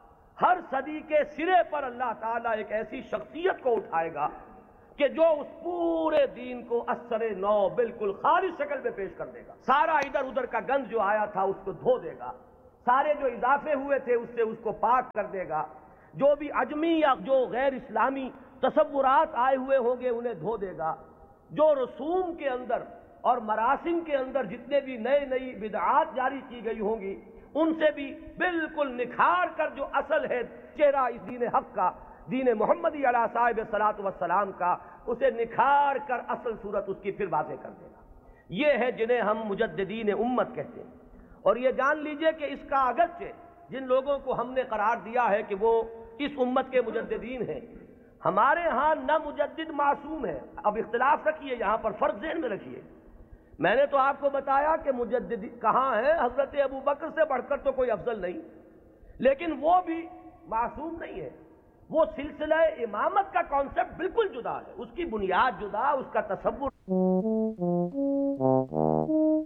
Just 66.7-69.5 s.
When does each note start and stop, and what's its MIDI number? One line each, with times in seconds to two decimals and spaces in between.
66.89 67.21 54
67.23 67.50 57
67.59 67.84 53
67.94 68.33 61
68.39 68.60 48
68.71 69.02 39
69.07 69.40 63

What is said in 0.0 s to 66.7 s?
ہر صدی کے سرے پر اللہ تعالیٰ ایک ایسی شخصیت کو اٹھائے گا کہ جو اس پورے دین کو اثر نو بالکل خالص شکل میں پیش کر دے گا۔ سارا ادھر ادھر کا گنج جو آیا تھا اس کو دھو دے گا۔ سارے جو اضافے ہوئے تھے اس سے اس کو پاک کر دے گا۔ جو بھی اجمی یا جو غیر اسلامی تصورات آئے ہوئے ہوں گے انہیں دھو دے گا۔ جو رسوم کے اندر اور مراسم کے اندر جتنے بھی نئے نئی بدعات جاری کی گئی ہوں گی، ان سے بھی بالکل نکھار کر جو اصل ہے چہرہ اس دین حق کا دین محمدی علیہ صاحب صلاحت وسلام کا اسے نکھار کر اصل صورت اس کی پھر واضح کر دے گا یہ ہے جنہیں ہم مجددین امت کہتے ہیں۔ اور یہ جان لیجیے کہ اس کا اگرچہ جن لوگوں کو ہم نے قرار دیا ہے کہ وہ اس امت کے مجددین ہیں، ہمارے ہاں نہ مجدد معصوم ہے اب اختلاف رکھیے، یہاں پر فرق ذہن میں رکھیے۔ میں نے تو آپ کو بتایا کہ مجدد کہاں ہے حضرت ابو بکر سے بڑھ کر تو کوئی افضل نہیں، لیکن وہ بھی معصوم نہیں ہے وہ سلسلہ امامت کا کانسیپٹ بالکل جدا ہے۔ اس کی بنیاد جدا، اس کا تصور